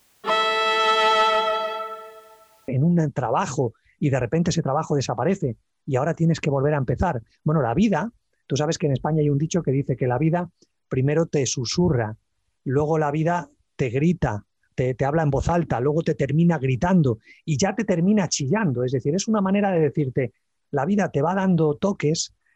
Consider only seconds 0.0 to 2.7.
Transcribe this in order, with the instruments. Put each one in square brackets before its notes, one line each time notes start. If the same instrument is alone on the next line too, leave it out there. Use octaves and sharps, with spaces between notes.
[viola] A4 E5